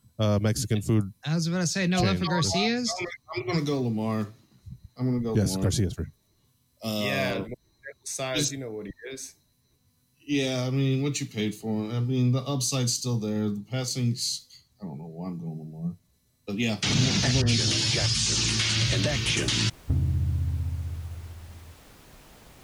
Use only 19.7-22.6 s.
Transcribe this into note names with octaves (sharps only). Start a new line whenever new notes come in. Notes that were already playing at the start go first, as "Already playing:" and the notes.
E2 G2 C3 C4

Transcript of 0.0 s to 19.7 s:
uh, Mexican food. I was about to say no love for Garcia's. I'm going to go Lamar. I'm going to go Yes, Lamar. Garcia's free. Uh, yeah, size, you know what he is. Yeah, I mean, what you paid for him. I mean, the upside's still there. The passing's, I don't know why I'm going Lamar. But yeah. Jackson, and action